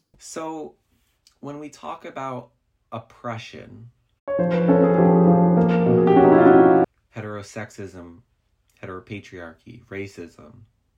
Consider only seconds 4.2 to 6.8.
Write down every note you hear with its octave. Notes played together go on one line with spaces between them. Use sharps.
C#5
F3 C5
B4
C#4 A4
G#4
G#4
F3 G4
F3
A#3
B2
G#4
G4
C#4 F#4
D#4
E4
F4
C#4 F#4